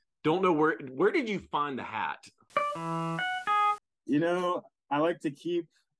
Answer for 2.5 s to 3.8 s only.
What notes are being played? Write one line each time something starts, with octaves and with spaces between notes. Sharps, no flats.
D5
E3
F#5
G#4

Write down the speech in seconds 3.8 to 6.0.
You know, I like to keep